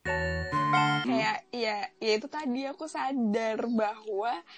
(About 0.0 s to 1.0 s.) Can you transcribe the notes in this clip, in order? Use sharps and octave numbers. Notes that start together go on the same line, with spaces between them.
E2 F#4 C#5 A5 A6 A#6
D3 A3 C6
F#5 A5 F6 C7 G7